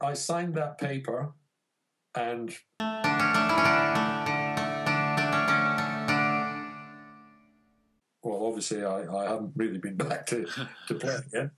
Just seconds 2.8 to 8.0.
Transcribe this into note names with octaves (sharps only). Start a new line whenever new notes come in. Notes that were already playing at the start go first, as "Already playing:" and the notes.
Already playing: A3
D3 D4
C#4
A3 D4
E4
C#4
D3 D4
A3
D3
A3
D3 D4
A3 D4
C#4
D3 C#4
A3
D3 D4